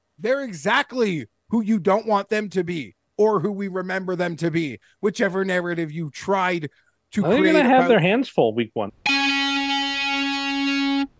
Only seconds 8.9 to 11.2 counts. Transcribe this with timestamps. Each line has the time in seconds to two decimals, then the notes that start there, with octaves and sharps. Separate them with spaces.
9.07 C#4 G#5